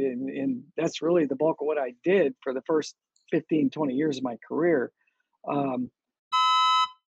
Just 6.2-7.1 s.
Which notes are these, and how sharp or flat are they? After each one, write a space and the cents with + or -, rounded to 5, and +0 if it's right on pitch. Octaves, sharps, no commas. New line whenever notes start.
B5 +45 E6 -30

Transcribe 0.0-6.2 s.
And, and that's really the bulk of what I did for the first 15, 20 years of my career. Um,